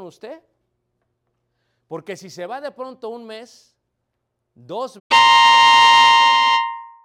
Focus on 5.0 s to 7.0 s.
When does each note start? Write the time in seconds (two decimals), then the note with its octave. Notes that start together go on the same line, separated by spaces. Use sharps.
5.11 A#5 C6